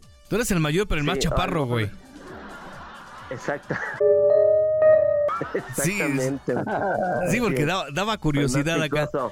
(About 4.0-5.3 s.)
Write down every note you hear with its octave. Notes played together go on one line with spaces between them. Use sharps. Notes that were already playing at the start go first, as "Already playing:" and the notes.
Already playing: G#4 D5
D#5
D#5
D5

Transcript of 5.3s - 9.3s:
exactamente. Sí, porque daba, curiosidad acá.